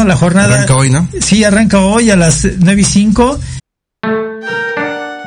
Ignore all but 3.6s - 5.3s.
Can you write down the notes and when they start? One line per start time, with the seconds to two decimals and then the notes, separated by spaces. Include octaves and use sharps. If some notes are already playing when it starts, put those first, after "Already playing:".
4.03 A3
4.42 A#4 G5
4.77 D4 F#5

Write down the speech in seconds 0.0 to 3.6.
La jornada. Arranca hoy, ¿no? Sí, arranca hoy a las nueve y cinco.